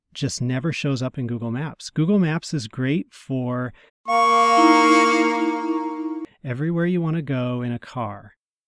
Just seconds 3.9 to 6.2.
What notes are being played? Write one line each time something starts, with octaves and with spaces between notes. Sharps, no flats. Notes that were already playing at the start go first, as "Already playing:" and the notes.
A#3 F5 C#6
D#4 E4 A#5